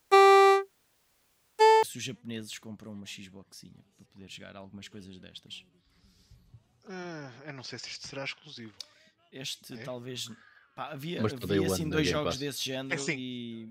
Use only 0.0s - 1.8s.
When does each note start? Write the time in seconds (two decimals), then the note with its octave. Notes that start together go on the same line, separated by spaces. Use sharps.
0.12 G4
1.60 A4